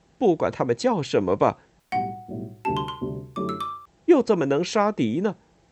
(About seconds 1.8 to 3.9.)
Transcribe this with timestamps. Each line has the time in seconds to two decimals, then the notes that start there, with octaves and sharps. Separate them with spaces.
1.92 B1 A2 G3 F#5
2.28 B1 A2 G3
2.65 D2 C3 G3 D4 G4 A5
2.77 C6
2.88 C6
3.01 D2 C3 G3 D4 G4
3.36 F#2 D3 A3 E4 G4 D6
3.49 E6
3.60 D6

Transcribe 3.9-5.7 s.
又怎么能杀敌呢？